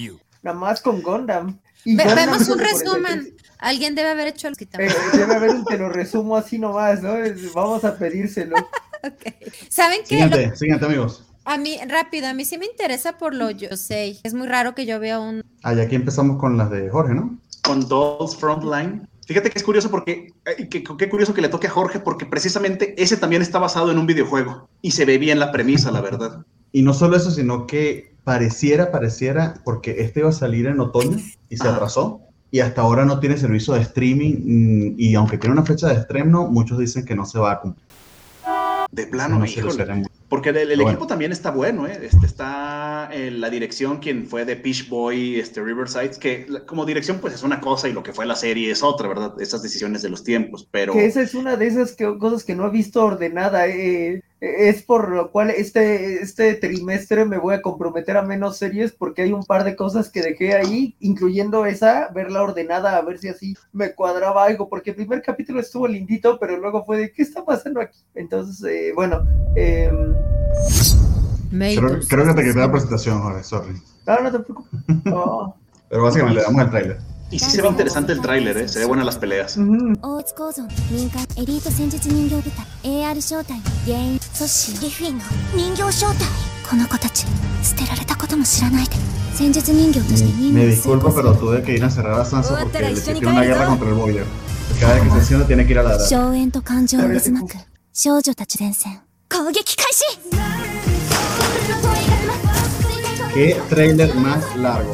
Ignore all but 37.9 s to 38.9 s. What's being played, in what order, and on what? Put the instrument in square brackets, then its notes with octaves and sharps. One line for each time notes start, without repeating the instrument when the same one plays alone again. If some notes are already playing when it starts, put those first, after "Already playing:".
[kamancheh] E4 G4 [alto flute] F#5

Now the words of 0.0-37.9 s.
Nada más con Gundam. Y vemos un resumen. Alguien debe haber hecho el eh, Debe haber un te lo resumo así nomás, ¿no? Vamos a pedírselo. okay. ¿Saben qué? Siguiente, siguiente, amigos. A mí, rápido, a mí sí me interesa por lo yo sé. Es muy raro que yo vea un. Ah, y aquí empezamos con las de Jorge, ¿no? Con Dolls Frontline. Fíjate que es curioso porque, eh, qué curioso que le toque a Jorge, porque precisamente ese también está basado en un videojuego y se ve bien la premisa, la verdad. Y no solo eso, sino que pareciera, pareciera, porque este iba a salir en otoño y se atrasó, y hasta ahora no tiene servicio de streaming, mm, y aunque tiene una fecha de estreno, muchos dicen que no se va a cumplir.